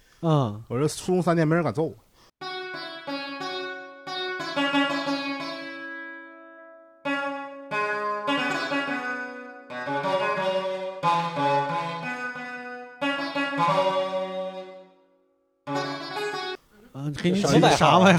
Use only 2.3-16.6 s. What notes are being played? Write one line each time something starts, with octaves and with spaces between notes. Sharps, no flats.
F#4
E4
C#4
F#4
F#4
E4
C#4
C#4
E4
C#4
E4
C#4
G#3
C#4
B3
F#4
E4
C#4
B3
B2
C#3
F#3
G#3
F#3
E3
C#3
E3
B3
B3
C#4
E4
C#4
E3
F#3
C#3
F#4
E4
E4
F#4
G#4
F#4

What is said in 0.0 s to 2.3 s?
嗯我这初中三年没人敢揍我。